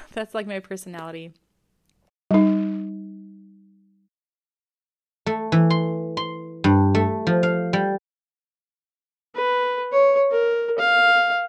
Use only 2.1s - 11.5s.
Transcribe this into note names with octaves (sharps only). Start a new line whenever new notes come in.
G3 D#4
A3
E3
C6
C6
G2
A3
F3
F5
G3
B4
C#5
A#4
F5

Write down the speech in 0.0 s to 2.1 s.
that's like my personality.